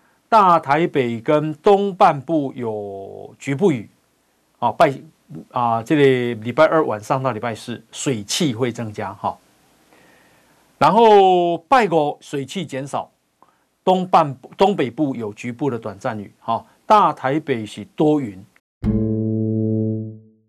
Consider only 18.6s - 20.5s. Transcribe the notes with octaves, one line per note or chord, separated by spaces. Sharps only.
A2 G#3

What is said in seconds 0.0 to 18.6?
大台北跟东半部有局部雨啊。拜啊，这里礼拜二晚上到礼拜四水汽会增加哈。然后拜五水汽减少，东半、东北部有局部的短暂雨，哈，大台北是多云，